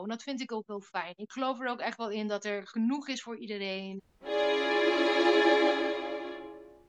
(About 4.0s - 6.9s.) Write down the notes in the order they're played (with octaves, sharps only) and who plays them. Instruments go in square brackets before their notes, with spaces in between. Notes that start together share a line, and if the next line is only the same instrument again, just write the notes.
[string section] C#4 E4 F4 G#4 D5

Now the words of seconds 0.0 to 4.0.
En dat vind ik ook heel fijn. Ik geloof er ook echt wel in dat er genoeg is voor iedereen.